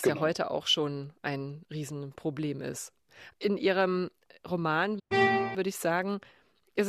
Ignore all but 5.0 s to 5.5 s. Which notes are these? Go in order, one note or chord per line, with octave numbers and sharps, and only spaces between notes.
A#2 A3 G4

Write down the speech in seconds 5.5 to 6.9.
würde ich sagen, ist